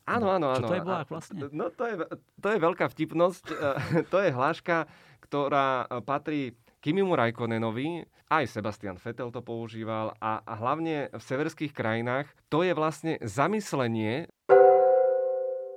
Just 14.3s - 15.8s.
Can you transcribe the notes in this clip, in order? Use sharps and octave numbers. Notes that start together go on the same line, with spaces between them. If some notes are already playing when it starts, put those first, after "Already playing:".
G4 B4 C5 F#5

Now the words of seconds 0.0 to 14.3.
Áno, áno, áno. Čo to je Boák vlastne? No to je, to je veľká vtipnosť. to je hláška, ktorá patrí Kimimu Rajkonenovi, aj Sebastian Vettel to používal a, a hlavne v severských krajinách to je vlastne zamyslenie